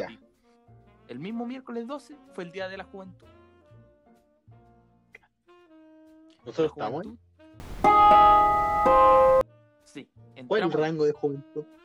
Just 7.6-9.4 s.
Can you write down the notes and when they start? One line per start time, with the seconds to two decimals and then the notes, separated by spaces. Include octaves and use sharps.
7.84 G#4
8.11 E5
8.86 C5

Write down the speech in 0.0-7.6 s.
a ti. El mismo miércoles 12 fue el Día de la Juventud. Nosotros La estamos. juventud-